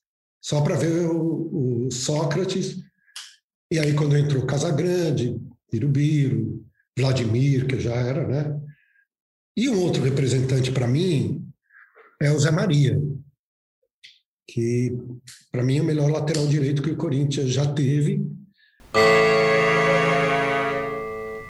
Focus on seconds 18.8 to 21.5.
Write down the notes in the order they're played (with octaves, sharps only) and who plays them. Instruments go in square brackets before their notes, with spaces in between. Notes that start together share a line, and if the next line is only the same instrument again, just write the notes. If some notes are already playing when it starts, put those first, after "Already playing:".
[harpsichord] A2 [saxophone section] C#3 [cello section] E3 C#5 [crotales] D6 B6 C7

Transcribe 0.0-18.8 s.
só para ver o, o Sócrates. E aí quando entrou Casagrande, Birubiru, Vladimir, que já era, né? E um outro representante para mim é o Zé Maria, que para mim é o melhor lateral direito que o Corinthians já teve,